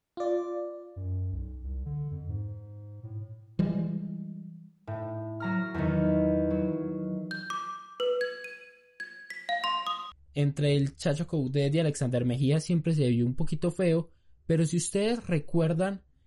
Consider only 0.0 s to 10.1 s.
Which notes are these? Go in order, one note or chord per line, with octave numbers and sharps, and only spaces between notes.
F4 D5
F#2
B1
C2
D3
F2
G#2
A2
E3 G3 G#3
A2
F#3 A#5 F6
E2 D#3
F#3
G6
D6
B4
G#6
D#7
G#6
B6
F5
C6
D#6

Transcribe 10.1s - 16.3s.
entre el Chacho Coudet y Alexander Mejía siempre se vio un poquito feo, pero si ustedes recuerdan